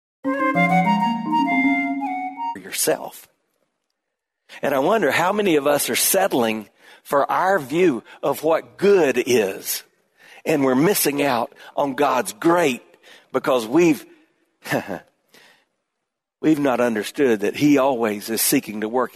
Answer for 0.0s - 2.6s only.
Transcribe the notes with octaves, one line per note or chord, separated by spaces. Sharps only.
C#4 C5
C#5
D#4 C5
F3 F5
F3 F#5
G#3 A#5
A#3 A#5
D#4
A#5
C#4
F5
C4
C#4
G#5
F#5
A#5